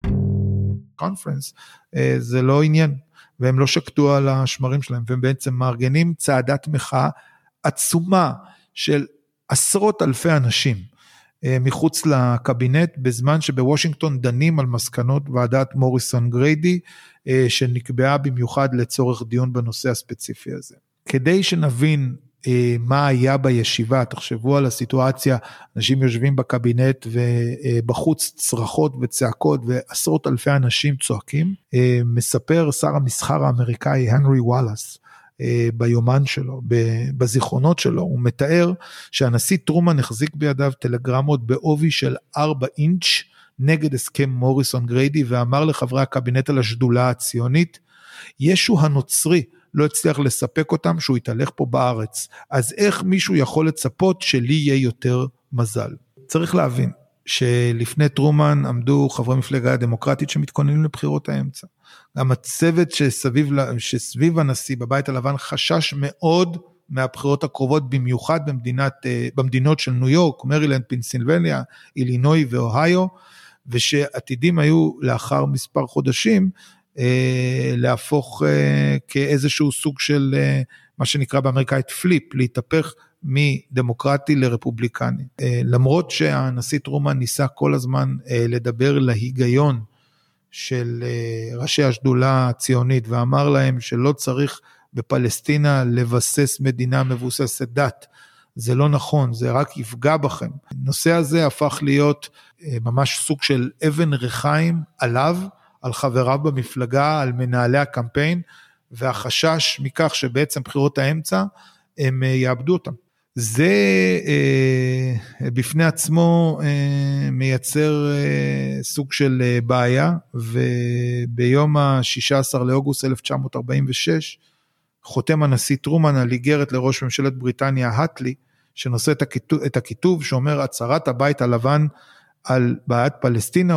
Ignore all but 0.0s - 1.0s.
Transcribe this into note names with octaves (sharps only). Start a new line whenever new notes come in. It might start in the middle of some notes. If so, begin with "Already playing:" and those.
G2 C#3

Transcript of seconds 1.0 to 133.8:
Conference, זה לא עניין, והם לא שקטו על השמרים שלהם, והם בעצם מארגנים צעדת מחאה עצומה של עשרות אלפי אנשים אה, מחוץ לקבינט, בזמן שבוושינגטון דנים על מסקנות ועדת מוריסון גריידי, אה, שנקבעה במיוחד לצורך דיון בנושא הספציפי הזה. כדי שנבין אה, מה היה בישיבה, תחשבו על הסיטואציה, אנשים יושבים בקבינט ובחוץ צרחות וצעקות ועשרות אלפי אנשים צועקים, מספר שר המסחר האמריקאי הנרי וואלאס, ביומן שלו, בזיכרונות שלו, הוא מתאר שהנשיא טרומן החזיק בידיו טלגרמות בעובי של 4 אינץ' נגד הסכם מוריסון גריידי ואמר לחברי הקבינט על השדולה הציונית, ישו הנוצרי לא הצליח לספק אותם שהוא יתהלך פה בארץ, אז איך מישהו יכול לצפות שלי יהיה יותר מזל? צריך להבין שלפני טרומן עמדו חברי מפלגה הדמוקרטית שמתכוננים לבחירות האמצע. גם הצוות שסביב, שסביב הנשיא בבית הלבן חשש מאוד מהבחירות הקרובות במיוחד במדינת, אה, במדינות של ניו יורק, מרילנד, פנסילבניה, אילינוי ואוהיו, ושעתידים היו לאחר מספר חודשים אה, להפוך אה, כאיזשהו סוג של מה שנקרא באמריקאית פליפ, להתהפך מדמוקרטי לרפובליקני. למרות שהנשיא טרומן ניסה כל הזמן לדבר להיגיון של אה, ראשי השדולה הציונית ואמר להם שלא צריך בפלסטינה לבסס מדינה מבוססת דת. זה לא נכון, זה רק יפגע בכם. הנושא הזה הפך להיות אה, ממש סוג של אבן ריחיים עליו, על חבריו במפלגה, על מנהלי הקמפיין, והחשש מכך שבעצם בחירות האמצע, הם אה, יאבדו אותם. זה אה, בפני עצמו אה, מייצר אה, סוג של אה, בעיה, וביום ה-16 לאוגוסט 1946 חותם הנשיא טרומן על איגרת לראש ממשלת בריטניה האטלי, שנושא את הכיתוב, את הכיתוב שאומר הצהרת הבית הלבן על בעיית פלסטינה